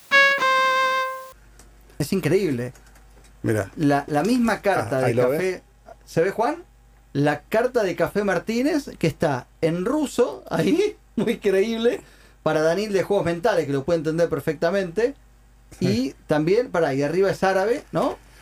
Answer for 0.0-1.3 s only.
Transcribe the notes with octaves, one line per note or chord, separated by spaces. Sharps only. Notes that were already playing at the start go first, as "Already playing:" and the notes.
C#5
C5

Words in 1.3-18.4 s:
Es increíble. Mira. La, misma carta ah, de café. ¿Se ve, Juan? La carta de Café Martínez, que está en ruso, ahí, muy creíble para Daniel de Juegos Mentales, que lo puede entender perfectamente. Y también, para ahí arriba es árabe, ¿no?